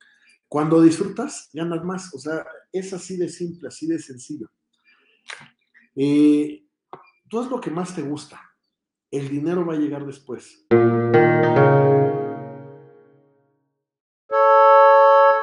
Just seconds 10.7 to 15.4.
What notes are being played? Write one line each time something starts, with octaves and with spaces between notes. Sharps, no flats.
A#2
D#3
D#4
C#3
A4 C#5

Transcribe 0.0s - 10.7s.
Cuando disfrutas, ganas más. O sea, es así de simple, así de sencillo. Eh, tú haz lo que más te gusta. El dinero va a llegar después.